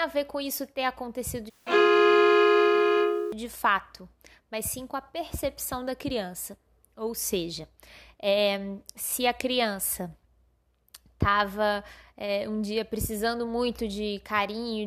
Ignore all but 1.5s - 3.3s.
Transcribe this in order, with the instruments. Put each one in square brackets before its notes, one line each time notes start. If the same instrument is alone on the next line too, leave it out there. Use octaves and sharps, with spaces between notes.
[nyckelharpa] F4 G#4